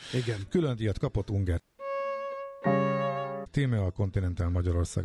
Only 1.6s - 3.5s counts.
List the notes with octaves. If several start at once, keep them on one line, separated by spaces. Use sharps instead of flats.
C#5
C#3 G3 C#5 A#6